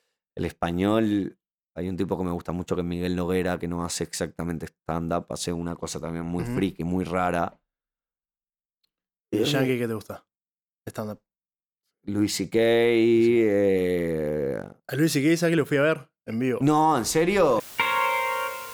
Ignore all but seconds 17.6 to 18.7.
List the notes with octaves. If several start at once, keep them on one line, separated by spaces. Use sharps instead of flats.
A#4 C5 C#5